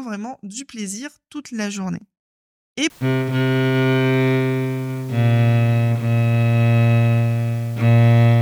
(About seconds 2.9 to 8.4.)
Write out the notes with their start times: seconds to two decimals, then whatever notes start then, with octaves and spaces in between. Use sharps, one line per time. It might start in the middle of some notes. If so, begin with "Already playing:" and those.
3.02 C3
3.32 C3
5.11 A#2
6.00 A#2
7.78 A#2